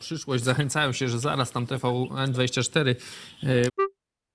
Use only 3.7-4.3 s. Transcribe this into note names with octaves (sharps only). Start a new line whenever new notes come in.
G4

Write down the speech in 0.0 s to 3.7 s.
przyszłość, zachęcają się, że zaraz tam TVN24 e,